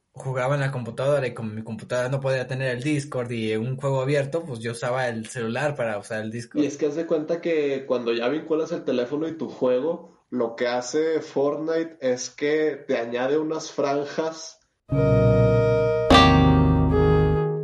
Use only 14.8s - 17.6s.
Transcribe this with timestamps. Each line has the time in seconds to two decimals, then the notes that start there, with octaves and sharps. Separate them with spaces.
14.92 B1 A#2 C#3 A#4 D#5
16.10 A1 E2 C3 D#3 F#3 A#3 C4 G4
16.91 D#3 G#4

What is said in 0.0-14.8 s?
jugaba en la computadora y como mi computadora no podía tener el Discord y un juego abierto, pues yo usaba el celular para usar el Discord. Y es que haz de cuenta que cuando ya vinculas el teléfono y tu juego, lo que hace Fortnite es que te añade unas franjas